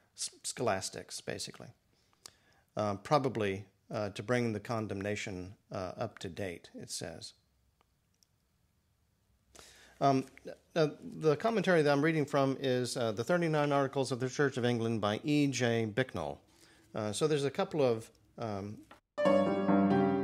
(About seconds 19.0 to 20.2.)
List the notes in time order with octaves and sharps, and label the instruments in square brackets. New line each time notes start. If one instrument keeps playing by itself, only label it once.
[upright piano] D5
[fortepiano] G2 [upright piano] C#5
[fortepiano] G3
G2
[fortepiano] C#3 [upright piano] G4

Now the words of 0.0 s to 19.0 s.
scholastics, basically, um, probably uh, to bring the condemnation uh, up to date. It says. Um, the commentary that I'm reading from is uh, the 39 Articles of the Church of England by E.J. Bicknell. Uh, so there's a couple of um,